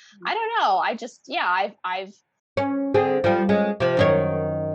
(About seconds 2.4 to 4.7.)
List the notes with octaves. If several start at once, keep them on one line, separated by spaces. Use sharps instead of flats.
C#4
D3 C4 G#4
F3 G3
G#3 C#4
C3 F3
F#2 D#3 C#5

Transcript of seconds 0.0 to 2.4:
I don't know. I just yeah, I've I've